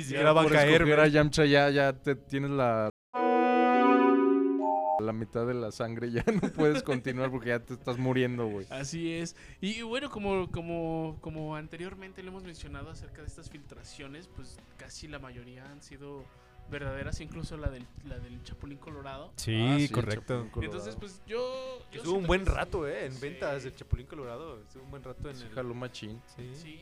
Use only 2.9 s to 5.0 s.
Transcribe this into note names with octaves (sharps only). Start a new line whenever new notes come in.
B3 E4 A#4 C#5
C#4 F#4 G4
D#5 G5 A5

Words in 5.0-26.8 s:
la mitad de la sangre, ya no puedes continuar porque ya te estás muriendo, güey. Así es. Y bueno, como, como, como anteriormente lo hemos mencionado acerca de estas filtraciones, pues casi la mayoría han sido verdaderas, incluso la del, la del Chapulín Colorado. Sí, Ah, sí, correcto. Colorado. Entonces, pues yo... Estuvo un buen que rato, eh, en sí. ventas del Chapulín Colorado. Estuvo un buen rato en Sí, el... jaló machín. Sí. Sí,